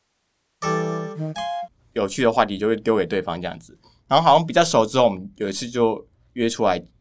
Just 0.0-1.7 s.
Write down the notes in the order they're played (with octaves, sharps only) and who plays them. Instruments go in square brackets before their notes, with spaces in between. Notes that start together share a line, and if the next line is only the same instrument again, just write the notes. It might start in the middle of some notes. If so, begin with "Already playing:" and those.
[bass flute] E3 [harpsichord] G3 A4 D5
[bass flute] D#3
[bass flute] F5 [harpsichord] G#5 C6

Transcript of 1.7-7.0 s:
有趣的话题就会丢给对方这样子。然后好像比较熟之后，我们有一次就约出来，